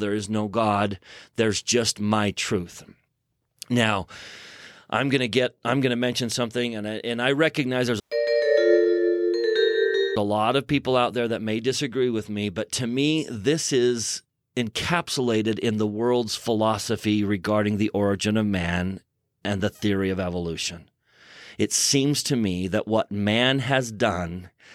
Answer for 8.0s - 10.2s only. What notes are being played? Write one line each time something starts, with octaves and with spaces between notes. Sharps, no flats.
A#4 D5
A#4 D5
A4 C#5
F4 A4
A#4
A4
G4 A#4
G4 A#4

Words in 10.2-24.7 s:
a lot of people out there that may disagree with me, but to me, this is encapsulated in the world's philosophy regarding the origin of man and the theory of evolution. It seems to me that what man has done